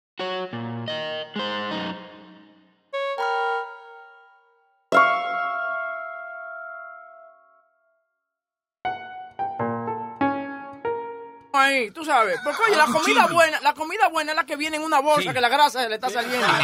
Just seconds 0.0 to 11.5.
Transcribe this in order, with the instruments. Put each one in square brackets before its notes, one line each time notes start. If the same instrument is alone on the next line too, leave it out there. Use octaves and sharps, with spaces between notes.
[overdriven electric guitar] F#4 C#5
A#2
A#4 D#5
G#3 C5
F#2 D#4
[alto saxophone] C#5
[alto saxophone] A#4 [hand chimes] G5 B5 F6
[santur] E5 F5 C#6
[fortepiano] F#5
G5
A#2
A4
C#4
A#4